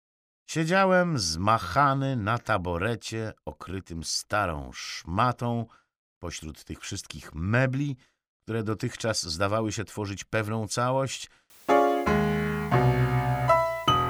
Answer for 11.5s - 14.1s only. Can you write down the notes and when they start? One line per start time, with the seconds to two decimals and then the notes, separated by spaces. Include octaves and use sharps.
11.68 C#4 F4 G#4 C#5 D5
12.06 D#2 G#3
12.71 C2 B2
13.48 E5 B5
13.88 E1 D#6 F#7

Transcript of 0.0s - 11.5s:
Siedziałem zmachany na taborecie okrytym starą szmatą pośród tych wszystkich mebli, które dotychczas zdawały się tworzyć pewną całość–